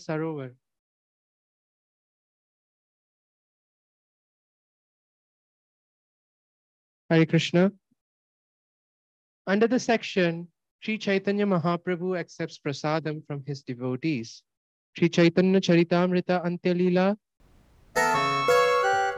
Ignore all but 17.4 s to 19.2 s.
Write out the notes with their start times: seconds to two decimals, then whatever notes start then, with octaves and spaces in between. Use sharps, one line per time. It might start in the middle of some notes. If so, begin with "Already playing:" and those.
17.96 B3 A4 A#4 E5
18.14 C#3 C#6 E6
18.48 B4 C#5 F5
18.83 G4 F#6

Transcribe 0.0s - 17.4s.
Sarovar. Hare Krishna. Under the section, Sri Chaitanya Mahaprabhu accepts prasadam from his devotees. Sri Chaitanya Charitamrita Antyalila